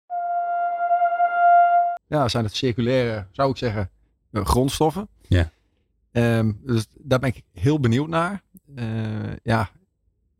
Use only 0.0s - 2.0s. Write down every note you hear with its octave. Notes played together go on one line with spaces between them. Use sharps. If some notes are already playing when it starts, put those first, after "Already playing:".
F5
F5